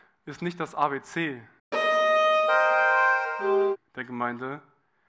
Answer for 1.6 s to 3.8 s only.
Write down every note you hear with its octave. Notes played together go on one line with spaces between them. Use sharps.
D#5
A#4 C5 G5
G#3 G4